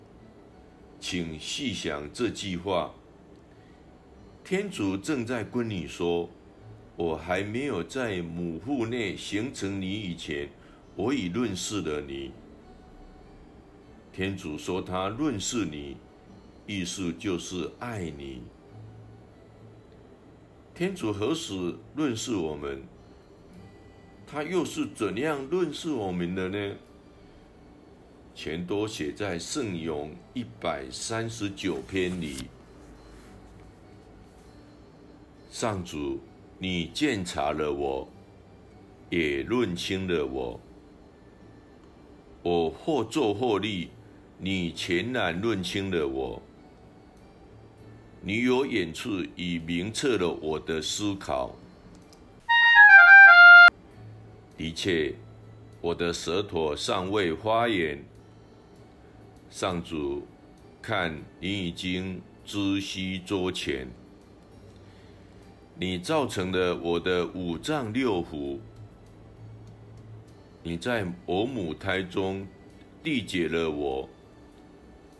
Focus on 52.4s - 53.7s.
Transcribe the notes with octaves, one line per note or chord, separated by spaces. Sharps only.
A#5
A#5
G#5
G5
F5
G5
F5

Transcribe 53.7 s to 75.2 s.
的确，我的舌头尚未发言。上主，看你已经知悉桌前。你造成了我的五脏六腑。你在我母胎中缔结了我。